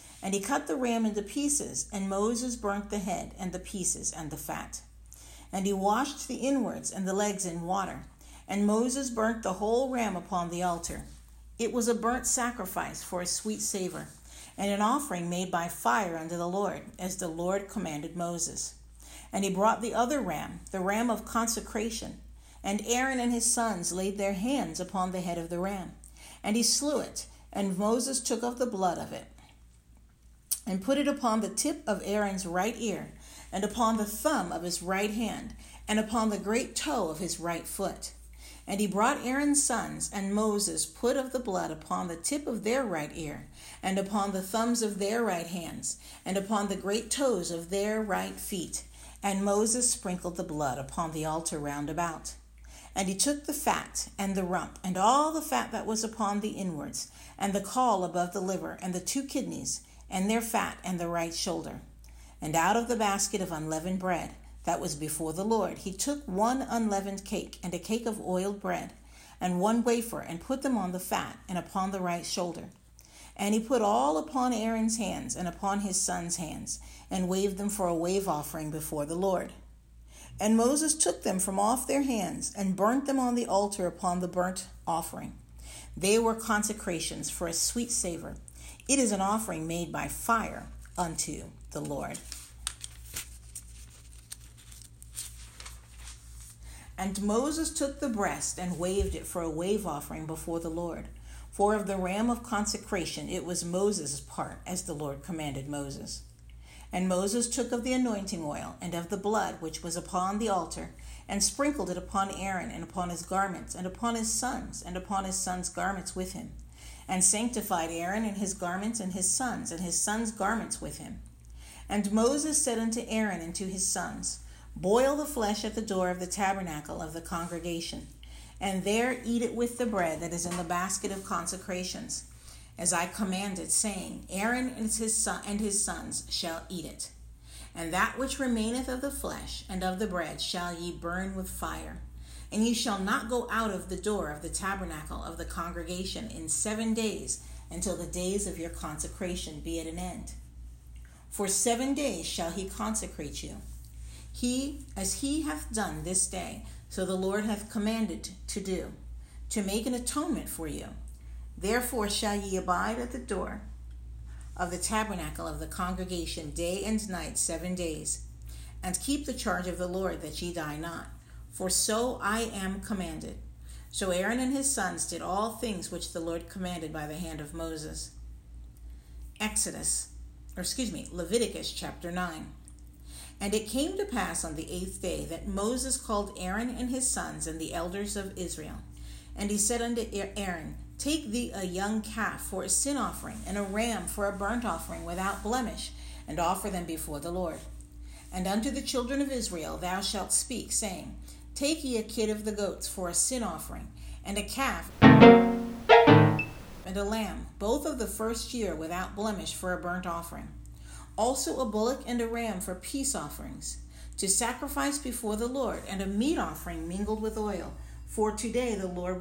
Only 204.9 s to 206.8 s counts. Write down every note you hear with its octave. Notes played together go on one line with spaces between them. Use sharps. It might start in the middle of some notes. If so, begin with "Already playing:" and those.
G2 C3 D#3 A3 C4 A#6
F#3 A#3 C4 A#4 C5 F5
A4 A#4 E5 F5 G#5 A#5
A2 D3 D#3 D4
E7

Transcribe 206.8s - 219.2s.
and a lamb, both of the first year without blemish for a burnt offering. Also a bullock and a ram for peace offerings, to sacrifice before the Lord, and a meat offering mingled with oil. For today the Lord